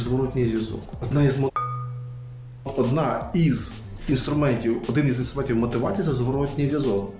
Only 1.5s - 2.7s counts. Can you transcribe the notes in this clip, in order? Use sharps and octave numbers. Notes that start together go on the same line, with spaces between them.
B2